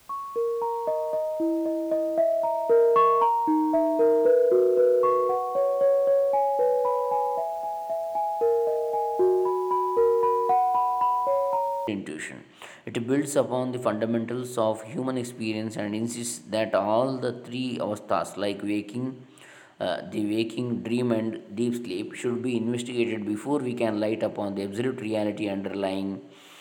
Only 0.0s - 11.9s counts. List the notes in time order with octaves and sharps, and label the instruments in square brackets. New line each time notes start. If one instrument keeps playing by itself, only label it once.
[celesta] C#6
A#4
A#5
D#5
D#5
E4
D#5
D#5
E5
A#5
A#4
C#6
A#5
D#4
E5
A#4
B4
F#4
B4
C#6
F#5
C#5
C#5
C#5
G#5
B4
B5
G#5
E5
G#5
E5
G#5
A#4
D#5
G#5
F#4
B5
B5
A#4
B5
F#5
B5
B5
C#5
A#5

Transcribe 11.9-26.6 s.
intuition. It builds upon the fundamentals of human experience and insists that all the three avasthas, like waking, uh, the waking, dream, and deep sleep, should be investigated before we can light upon the absolute reality underlying